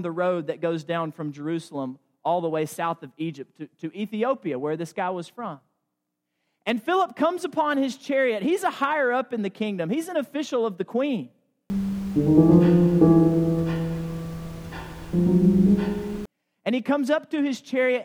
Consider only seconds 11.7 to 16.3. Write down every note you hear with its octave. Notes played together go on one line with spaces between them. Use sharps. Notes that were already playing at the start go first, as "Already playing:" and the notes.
Already playing: G3
D3
D#3
E3
F3
E3
F3
F#3
G3
G3
G#3